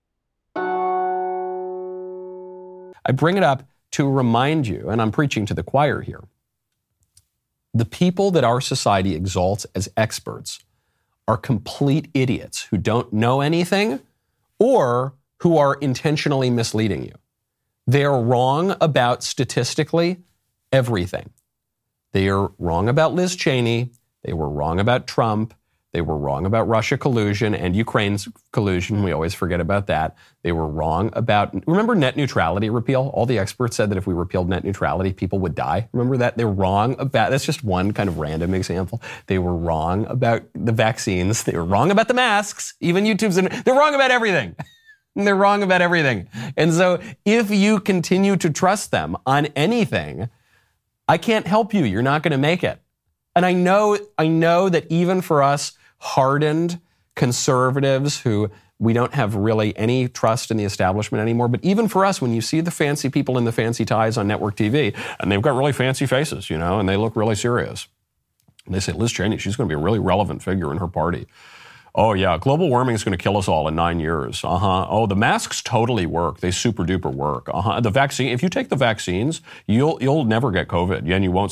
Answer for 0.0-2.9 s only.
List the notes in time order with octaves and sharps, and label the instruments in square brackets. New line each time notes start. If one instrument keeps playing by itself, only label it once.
[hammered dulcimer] F#3 F#5 A5 C#6